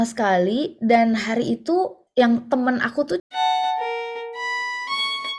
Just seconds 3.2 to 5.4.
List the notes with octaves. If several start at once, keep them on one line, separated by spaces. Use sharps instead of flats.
F#5 A5
A#4
B5
C#6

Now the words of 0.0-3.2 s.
sekali dan hari itu yang temen aku tuh